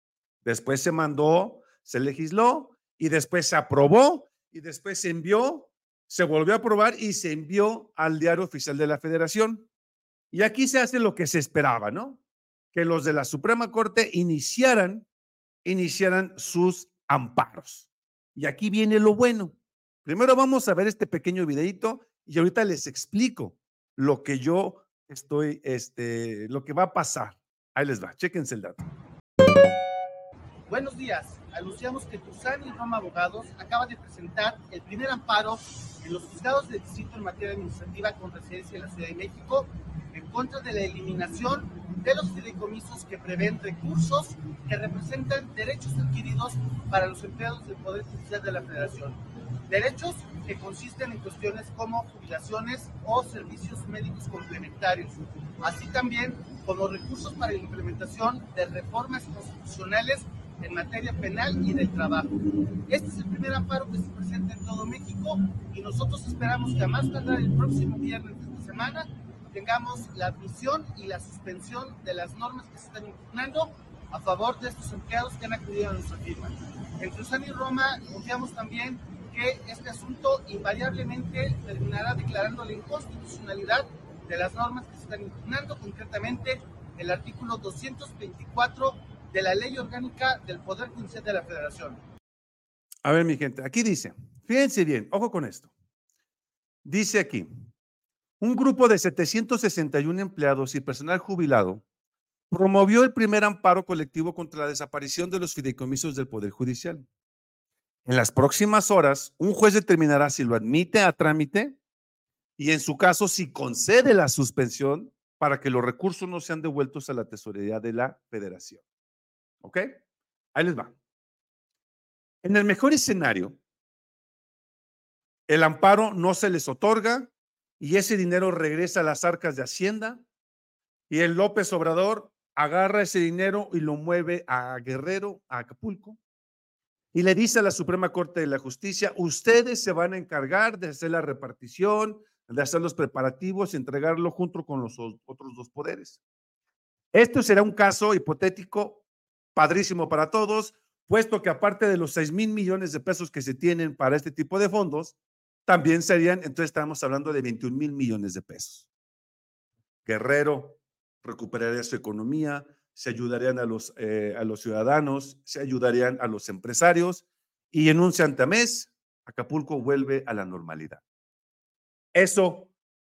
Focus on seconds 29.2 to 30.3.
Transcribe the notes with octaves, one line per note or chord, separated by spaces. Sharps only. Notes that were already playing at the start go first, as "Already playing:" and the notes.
C5
D5
C#5
F#5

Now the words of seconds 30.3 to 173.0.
Buenos días. Anunciamos que Tuzán y Roma Abogados acaba de presentar el primer amparo en los juzgados de distrito en materia administrativa con residencia en la Ciudad de México en contra de la eliminación de los fideicomisos que prevén recursos que representan derechos adquiridos para los empleados del Poder Judicial de la Federación. Derechos que consisten en cuestiones como jubilaciones o servicios médicos complementarios, así también como recursos para la implementación de reformas constitucionales en materia penal y del trabajo. Este es el primer amparo que se presenta en todo México y nosotros esperamos que a más tardar el próximo viernes de esta semana tengamos la admisión y la suspensión de las normas que se están impugnando a favor de estos empleados que han acudido a nuestra firma. En Cruzán y Roma confiamos también que este asunto invariablemente terminará declarando la inconstitucionalidad de las normas que se están impugnando, concretamente el artículo 224 de la Ley Orgánica del Poder Judicial de la Federación. A ver, mi gente, aquí dice, fíjense bien, ojo con esto. Dice aquí, un grupo de 761 empleados y personal jubilado promovió el primer amparo colectivo contra la desaparición de los fideicomisos del Poder Judicial. En las próximas horas, un juez determinará si lo admite a trámite y en su caso si concede la suspensión para que los recursos no sean devueltos a la tesorería de la federación. ¿Ok? Ahí les va. En el mejor escenario, el amparo no se les otorga y ese dinero regresa a las arcas de Hacienda y el López Obrador agarra ese dinero y lo mueve a Guerrero, a Acapulco, y le dice a la Suprema Corte de la Justicia, ustedes se van a encargar de hacer la repartición, de hacer los preparativos y entregarlo junto con los otros dos poderes. Esto será un caso hipotético padrísimo para todos, puesto que aparte de los 6 mil millones de pesos que se tienen para este tipo de fondos, también serían, entonces estamos hablando de 21 mil millones de pesos. Guerrero recuperaría su economía, se ayudarían a los, eh, a los ciudadanos, se ayudarían a los empresarios y en un santamés, Acapulco vuelve a la normalidad. Eso,